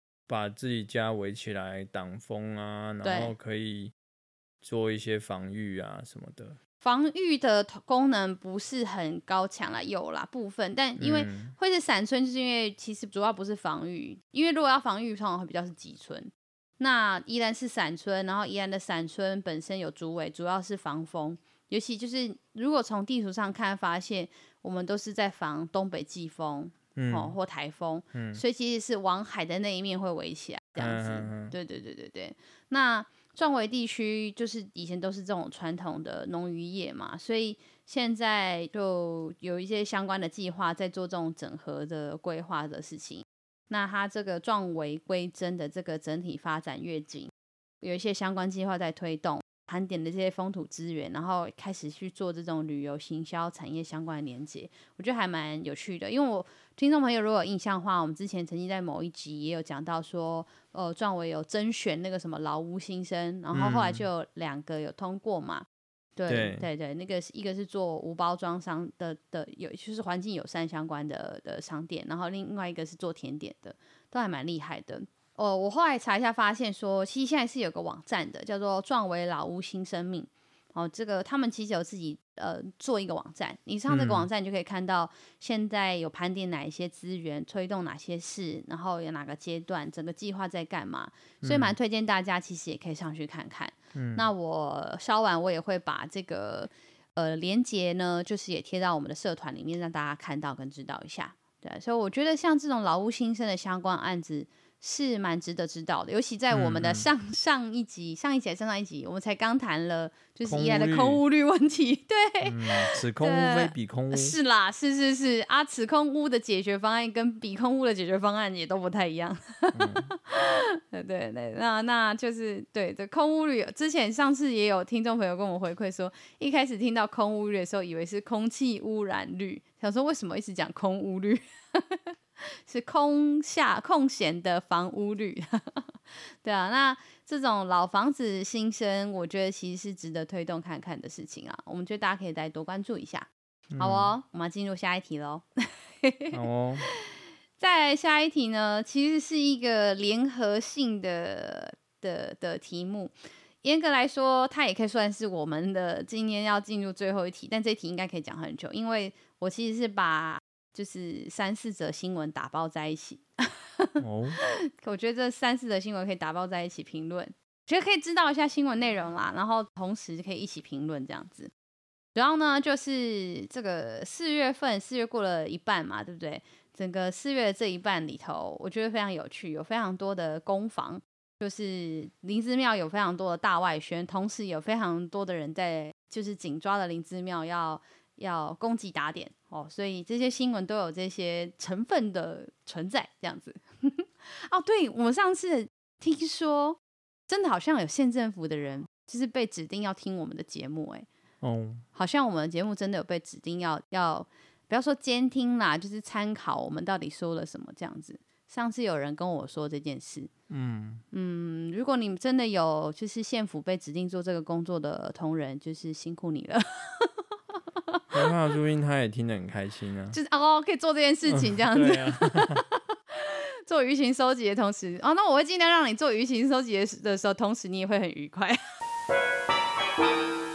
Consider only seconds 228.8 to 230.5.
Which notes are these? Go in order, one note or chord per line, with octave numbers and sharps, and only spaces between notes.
A#5
B4 C#5 E5 F5
D5 A#5 B5 D6 E6
D5 G5 G#5 B5 C#6 E6
E4 A#4 G5 A5 D#6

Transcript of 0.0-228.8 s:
把自己家围起来挡风啊，然后可以做一些防御啊什么的。防御的功能不是很高强啦，有啦部分，但因为会是闪村，就是因为其实主要不是防御，因为如果要防御，通常会比较是集村。那依然是闪村，然后依然的闪村本身有竹尾，主要是防风。尤其就是如果从地图上看，发现我们都是在防东北季风，嗯、哦，或台风，嗯、所以其实是往海的那一面会围起来这样子。对对对对对。那壮围地区就是以前都是这种传统的农渔业嘛，所以现在就有一些相关的计划在做这种整合的规划的事情。那它这个壮围归真的这个整体发展愿景，有一些相关计划在推动。盘点的这些风土资源，然后开始去做这种旅游行销产业相关的连接，我觉得还蛮有趣的。因为我听众朋友如果有印象的话，我们之前曾经在某一集也有讲到说，呃，壮伟有甄选那个什么老屋新生，然后后来就有两个有通过嘛。嗯、对对对，对，那个是一个是做无包装商的的有就是环境友善相关的的商店，然后另外一个是做甜点的，都还蛮厉害的。哦，我后来查一下，发现说，其实现在是有个网站的，叫做“壮为老屋新生命”。哦，这个他们其实有自己呃做一个网站，你上这个网站就可以看到现在有盘点哪一些资源，推动哪些事，然后有哪个阶段，整个计划在干嘛，所以蛮推荐大家，其实也可以上去看看。嗯，那我稍晚我也会把这个呃连接呢，就是也贴到我们的社团里面，让大家看到跟知道一下。对，所以我觉得像这种老屋新生的相关案子。是蛮值得知道的，尤其在我们的上上一集、上一集、上上一集，我们才刚谈了，就是依赖的空屋率问题。对，嗯、此空污非彼空污。是啦，是是是啊，此空屋的解决方案跟彼空屋的解决方案也都不太一样。嗯、对对，那那就是对这空屋率，之前上次也有听众朋友跟我回馈说，一开始听到空屋率的时候，以为是空气污染率，想说为什么一直讲空屋率？是空下空闲的房屋率，对啊，那这种老房子新生，我觉得其实是值得推动看看的事情啊。我们觉得大家可以再多关注一下。好哦，我们进入下一题喽。好 哦，再下一题呢，其实是一个联合性的的的题目。严格来说，它也可以算是我们的今天要进入最后一题，但这一题应该可以讲很久，因为我其实是把。就是三四则新闻打包在一起，哦，我觉得这三四则新闻可以打包在一起评论，觉得可以知道一下新闻内容啦，然后同时可以一起评论这样子。主要呢，就是这个四月份，四月过了一半嘛，对不对？整个四月这一半里头，我觉得非常有趣，有非常多的攻防，就是林芝庙有非常多的大外宣，同时有非常多的人在，就是紧抓着林芝庙要。要攻击打点哦，所以这些新闻都有这些成分的存在，这样子。哦，对，我们上次听说，真的好像有县政府的人，就是被指定要听我们的节目，哎，哦，好像我们的节目真的有被指定要要，不要说监听啦，就是参考我们到底说了什么这样子。上次有人跟我说这件事，嗯嗯，如果你们真的有就是县府被指定做这个工作的同仁，就是辛苦你了。没办法录音，他也听得很开心啊。就是哦，可以做这件事情这样子，嗯啊、做舆情收集的同时，哦，那我会尽量让你做舆情收集的时候，同时你也会很愉快。